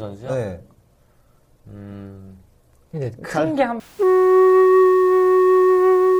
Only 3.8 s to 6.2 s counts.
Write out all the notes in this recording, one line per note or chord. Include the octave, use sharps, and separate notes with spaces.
G#4
F#4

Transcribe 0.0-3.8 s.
선수요? 네. 음, 근데 큰게한